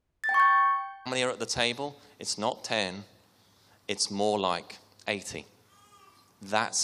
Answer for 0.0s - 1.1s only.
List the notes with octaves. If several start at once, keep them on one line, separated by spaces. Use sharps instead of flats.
A6
G5
C#6
G6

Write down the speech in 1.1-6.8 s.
many are at the table? It's not 10, it's more like 80. That's